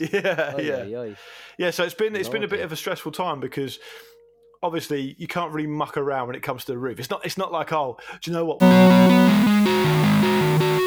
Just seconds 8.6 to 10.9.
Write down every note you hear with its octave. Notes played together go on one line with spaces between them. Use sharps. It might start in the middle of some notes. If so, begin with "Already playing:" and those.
Already playing: F#3 B3
F#4
B3
B3
G#3
G#3
F#4
D#3
G#3
F#4
D#3
F#4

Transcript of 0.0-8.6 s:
Yeah, Oy, yeah. oy, oy. Yeah, so it's been it's been a bit of a stressful time because obviously you can't really muck around when it comes to the roof. It's not it's not like oh, do you know what?